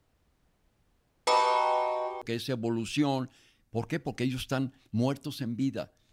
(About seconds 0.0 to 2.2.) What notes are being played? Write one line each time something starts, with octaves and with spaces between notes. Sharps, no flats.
D#4 F#4 G4 B4 A5 B5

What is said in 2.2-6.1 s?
que es evolución. ¿Por qué? Porque ellos están muertos en vida.